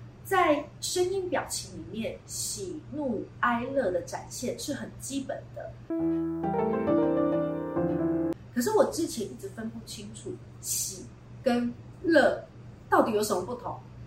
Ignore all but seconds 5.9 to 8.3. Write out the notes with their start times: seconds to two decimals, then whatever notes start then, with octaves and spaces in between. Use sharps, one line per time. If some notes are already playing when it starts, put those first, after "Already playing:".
Already playing: E4
5.99 E2 E3
6.43 E2 E3 G3 G4
6.54 A#4
6.58 A3 A4
6.73 C4 C5
6.87 E2 E3 D4 D5
6.98 A#4
7.02 C4 C5
7.17 D4 D5
7.32 E2 E3 D4 D5
7.76 E2 D3 F3 C4 C5
7.90 D4
7.99 E4